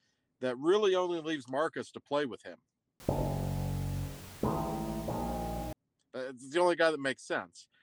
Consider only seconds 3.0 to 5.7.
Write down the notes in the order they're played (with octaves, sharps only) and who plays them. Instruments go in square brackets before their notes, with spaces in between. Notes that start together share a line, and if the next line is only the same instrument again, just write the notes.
[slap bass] F#1
A1 A2 D#3 G#3
A#1 A#2 D#3